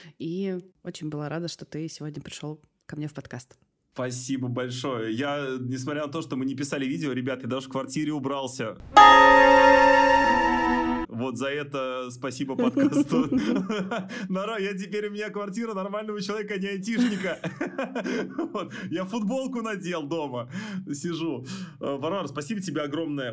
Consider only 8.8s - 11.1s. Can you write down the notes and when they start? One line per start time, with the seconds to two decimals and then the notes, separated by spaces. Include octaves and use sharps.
8.97 C#4 G#4 C5 A5 A#5
10.25 B3 E4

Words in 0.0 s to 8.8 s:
И очень была рада, что ты сегодня пришел ко мне в подкаст. Спасибо большое. Я, несмотря на то, что мы не писали видео, ребята, я даже в квартире убрался.